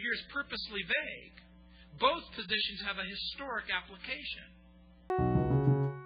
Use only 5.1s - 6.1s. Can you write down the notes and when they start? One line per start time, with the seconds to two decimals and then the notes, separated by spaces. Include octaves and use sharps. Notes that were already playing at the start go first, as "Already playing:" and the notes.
Already playing: F#4
5.18 B1
5.35 C#2
5.50 C#3
5.67 C#3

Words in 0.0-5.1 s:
here is purposely vague. Both positions have a historic application.